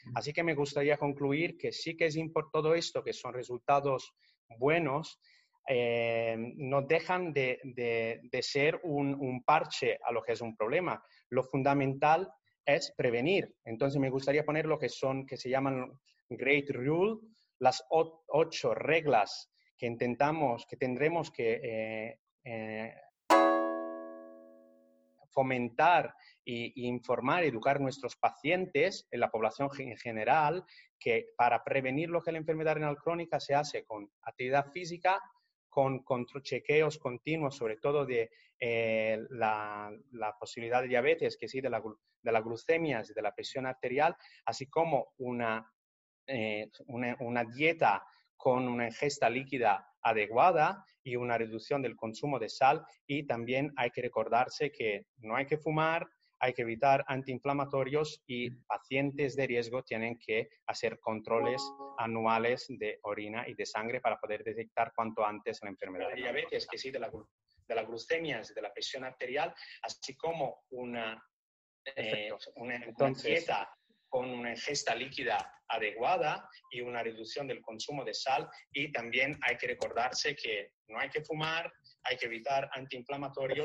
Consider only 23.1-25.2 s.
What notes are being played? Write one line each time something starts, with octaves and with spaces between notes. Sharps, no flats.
B3 E4 G#4 C#5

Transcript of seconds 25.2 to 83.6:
fomentar e, informar, educar a nuestros pacientes, en la población en general, que para prevenir lo que es la enfermedad renal crónica se hace con actividad física, con, chequeos continuos, sobre todo de eh, la, posibilidad de diabetes, que sí, de la, de la glucemia, de la presión arterial, así como una, eh, una dieta con una ingesta líquida adecuada y una reducción del consumo de sal. Y también hay que recordarse que no hay que fumar, hay que evitar antiinflamatorios y pacientes de riesgo tienen que hacer controles anuales de orina y de sangre para poder detectar cuanto antes la enfermedad de diabetes, que sí, de la, de la glucemia, de la presión arterial, así como una, eh, una, dieta con una ingesta líquida adecuada y una reducción del consumo de sal. Y también hay que recordarse que no hay que fumar, hay que evitar antiinflamatorios.